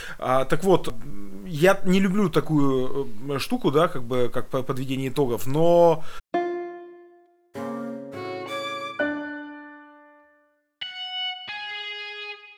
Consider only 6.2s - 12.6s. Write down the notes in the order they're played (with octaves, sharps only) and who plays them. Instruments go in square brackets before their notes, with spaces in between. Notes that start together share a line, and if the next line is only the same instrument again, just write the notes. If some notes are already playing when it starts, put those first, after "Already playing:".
[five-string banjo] F4
[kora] C#3 C4 [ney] A#3
[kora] A2 F5 [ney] E4 [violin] F#4
[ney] C#5 [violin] D6
[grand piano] D4 D5 F#6
[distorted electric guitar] F#5
G#4